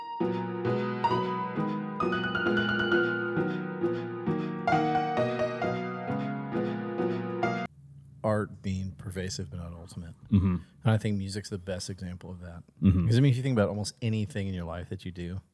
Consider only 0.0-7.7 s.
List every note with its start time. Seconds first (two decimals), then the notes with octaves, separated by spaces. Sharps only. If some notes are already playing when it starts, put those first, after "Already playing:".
Already playing: A#5
0.20 A#2 F#3 B3
0.65 B2 G#3 B3
1.04 A#5
1.10 B2 F#3 B3 B5
1.55 D#3 G#3 B3
2.00 A#2 F#3 B3 D#6
2.12 F#6
2.24 F#6
2.35 F6
2.45 A#2 G#3 B3 F6
2.57 F#6
2.69 F6
2.79 F#6
2.91 A#2 F3 B3 F6
3.36 D#3 F#3 B3
3.81 A#2 F3 B3
4.26 D#3 F#3 A#3
4.67 F5
4.72 D#3 A#3 F#5
4.95 F#5
5.17 B2 A#3 D#5
5.39 D#5
5.62 B2 F#3 B3 F5
6.07 C#3 G#3 B3
6.52 A#2 F3 G#3 B3
6.98 A#2 F#3 B3
7.42 B2 F#3 A#3 F5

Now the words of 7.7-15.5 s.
art being pervasive but not ultimate, Mm-hmm. and I think music's the best example of that. Because I mean, if you think about almost anything in your life that you do,